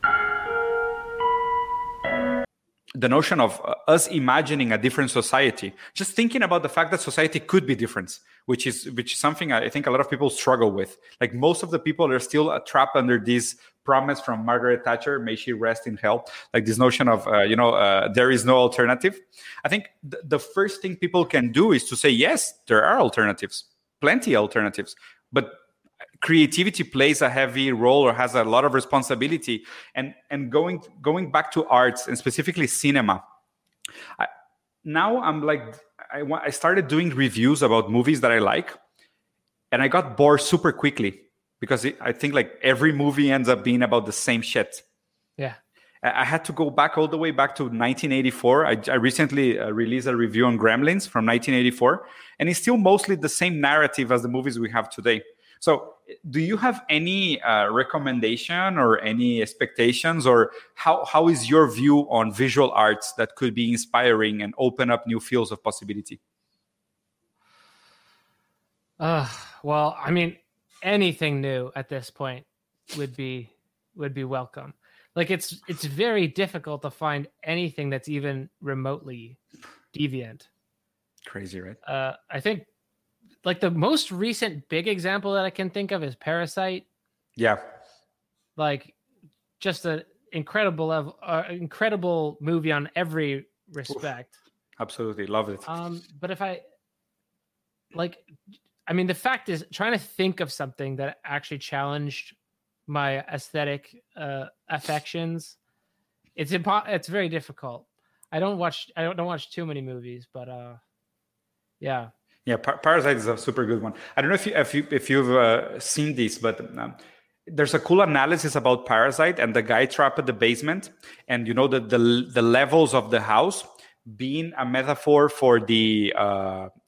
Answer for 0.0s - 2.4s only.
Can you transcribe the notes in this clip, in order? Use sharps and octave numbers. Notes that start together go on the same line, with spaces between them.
G#4 F5 F#5 G#5 F6
A#4
B5
B3 C#5 E5